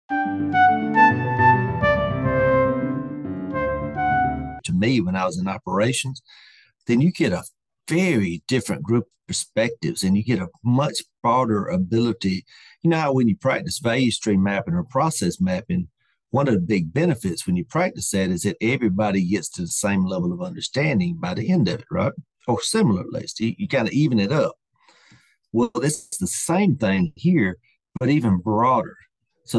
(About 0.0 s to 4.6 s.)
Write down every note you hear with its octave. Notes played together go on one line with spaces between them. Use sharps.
D4 G5
G2
D3
D3 F#5
A3
D3
B3 A5
B2
B3
B2 A5
G3
E2
C2 D5
C2
C3
C2 C5
C3
C3
B3
D3
D3
D3
F#2
D3
D2 C5
D2
D2
D2 F#5
C3
D2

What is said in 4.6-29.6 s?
to me when I was in operations, then you get a very different group of perspectives, and you get a much broader ability you know how when you practice value stream mapping or process mapping, one of the big benefits when you practice that is that everybody gets to the same level of understanding by the end of it, right? Or similar at least. You, you kind of even it up. Well, it's the same thing here, but even broader. So